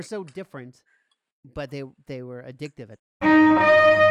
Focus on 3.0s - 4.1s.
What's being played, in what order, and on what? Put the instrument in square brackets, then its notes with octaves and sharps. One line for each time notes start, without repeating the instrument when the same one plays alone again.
[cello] D#4
D#5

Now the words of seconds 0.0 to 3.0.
so different, but they they were addictive at